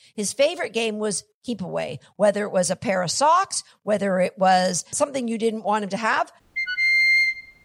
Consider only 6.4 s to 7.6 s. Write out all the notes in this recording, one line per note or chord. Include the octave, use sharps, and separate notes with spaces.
C7
F#6
C7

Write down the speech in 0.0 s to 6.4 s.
His favorite game was keep away, whether it was a pair of socks, whether it was something you didn't want him to have.